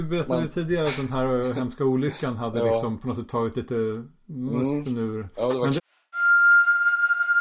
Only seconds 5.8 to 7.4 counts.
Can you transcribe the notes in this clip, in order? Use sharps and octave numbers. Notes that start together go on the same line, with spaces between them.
F6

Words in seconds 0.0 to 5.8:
berättade Man- tidigare att den här hemska olyckan hade Ja. liksom på något sätt tagit lite musten ur. ja, det